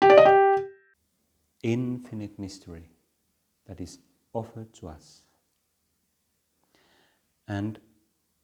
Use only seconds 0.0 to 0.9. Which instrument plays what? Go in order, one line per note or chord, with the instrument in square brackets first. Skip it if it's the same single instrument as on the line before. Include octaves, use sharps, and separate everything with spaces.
[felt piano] G4
D5
D#5
G4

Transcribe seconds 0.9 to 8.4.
infinite mystery that is offered to us. And